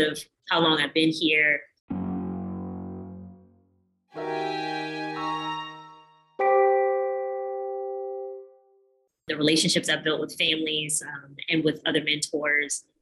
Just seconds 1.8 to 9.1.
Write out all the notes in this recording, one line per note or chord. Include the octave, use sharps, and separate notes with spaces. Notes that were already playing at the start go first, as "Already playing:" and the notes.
F#2 F#3 A#3 C#4
D#3 F#4 G4 A#4 E5 G#5
A#5 C#6 E6
G4 C5 G5 D6 B6 D7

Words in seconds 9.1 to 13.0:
the relationships I've built with families um, and with other mentors,